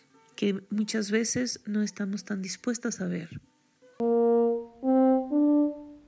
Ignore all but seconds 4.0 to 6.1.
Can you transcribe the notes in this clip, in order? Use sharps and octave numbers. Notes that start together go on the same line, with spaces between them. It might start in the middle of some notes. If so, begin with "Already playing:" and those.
Already playing: A#3
C4
D4